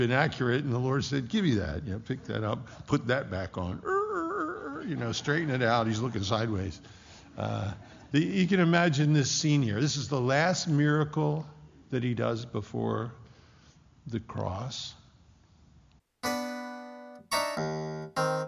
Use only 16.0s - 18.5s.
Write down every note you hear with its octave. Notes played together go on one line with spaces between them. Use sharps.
B3 D4 B4
D4 D#4 E5 A5 A#5 C#6
D#2
D#3 C4